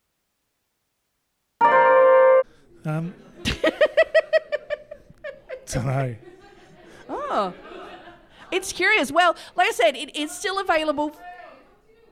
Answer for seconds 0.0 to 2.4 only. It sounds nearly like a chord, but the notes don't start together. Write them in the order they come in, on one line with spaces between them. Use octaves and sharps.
A#4 D5 F5 C5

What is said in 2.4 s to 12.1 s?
Um, don't know. Oh, it's curious. Well, like I said, it is still available.